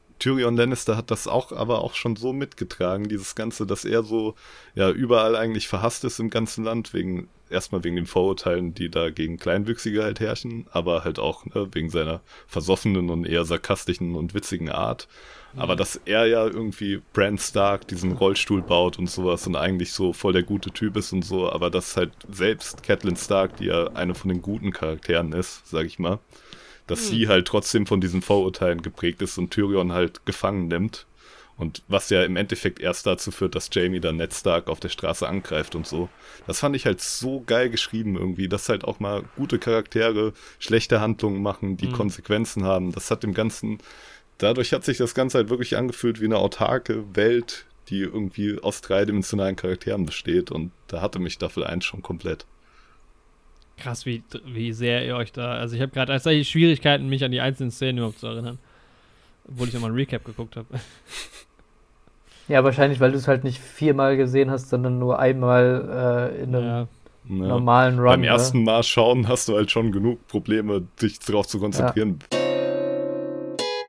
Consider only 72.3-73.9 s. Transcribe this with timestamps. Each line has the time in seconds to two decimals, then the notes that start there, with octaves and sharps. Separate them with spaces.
72.31 C#3 F3 C4 D#4 C#5
73.59 G#4 B4